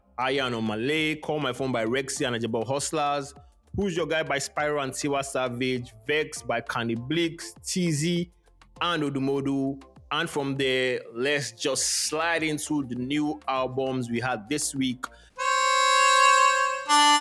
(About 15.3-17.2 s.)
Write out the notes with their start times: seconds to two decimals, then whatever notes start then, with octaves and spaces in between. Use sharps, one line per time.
15.39 C5 C#5
16.89 D4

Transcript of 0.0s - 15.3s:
Ayra and Malay, Call My Phone by Rexxie and Ajebo Hustlers, Who's Your Guy by Spyro and Tiwa Savage, Vex by Candy Bleakz, TZ, and Odumodu. And from there, let's just slide into the new albums we had this week.